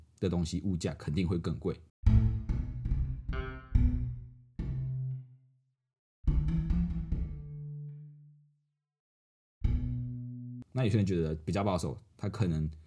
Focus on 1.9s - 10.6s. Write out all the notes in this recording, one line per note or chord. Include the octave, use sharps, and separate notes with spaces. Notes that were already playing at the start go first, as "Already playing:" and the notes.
A2
B2
B2
C3
D3
C3
B2
C3
D3
E3
F3
E3
D3
B2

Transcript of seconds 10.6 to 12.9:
那有些人觉得比较保守，他可能